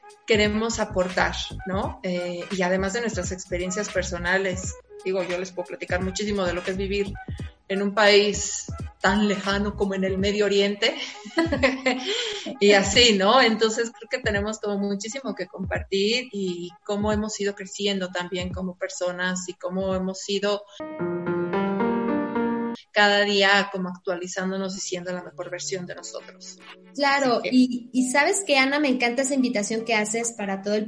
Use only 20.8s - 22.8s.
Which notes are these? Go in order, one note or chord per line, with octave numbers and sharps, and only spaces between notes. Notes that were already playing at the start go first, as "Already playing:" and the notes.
Already playing: D#4
F3
F3
G3
A#3
D4
A#3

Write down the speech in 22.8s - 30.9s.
cada día como actualizándonos y siendo la mejor versión de nosotros. Claro, y, y sabes que Ana, me encanta esa invitación que haces para todo el